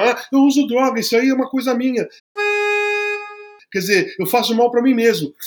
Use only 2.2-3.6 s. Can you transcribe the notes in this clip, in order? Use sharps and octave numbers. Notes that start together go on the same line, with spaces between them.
G#4 D#6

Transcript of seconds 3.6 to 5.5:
Quer dizer, eu faço mal para mim mesmo.